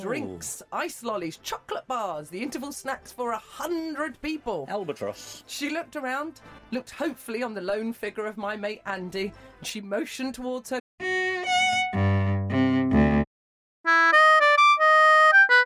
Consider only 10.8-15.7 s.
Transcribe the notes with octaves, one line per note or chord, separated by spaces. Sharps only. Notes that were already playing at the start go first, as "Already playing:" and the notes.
F#4
F#5
G2
C3
D2
E4
D#5
D5
D6
D#5
G5
B4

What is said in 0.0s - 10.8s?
drinks, ice lollies, chocolate bars, the interval snacks for a hundred people. Albatross. She looked around, looked hopefully on the lone figure of my mate Andy, and she motioned towards her